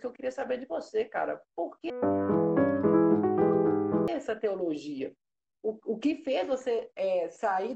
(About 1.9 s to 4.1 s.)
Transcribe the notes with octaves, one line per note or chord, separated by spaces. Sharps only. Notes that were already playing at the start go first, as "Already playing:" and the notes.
Already playing: B3
G2
E3 G#3
G2 C#4
E3 G#3
E4
G#2
F#4
E3 G#3 G4
G4
G#2
E3 G#3